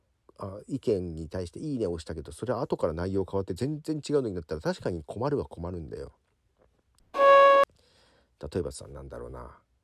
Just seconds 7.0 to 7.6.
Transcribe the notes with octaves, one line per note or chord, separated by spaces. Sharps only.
C#5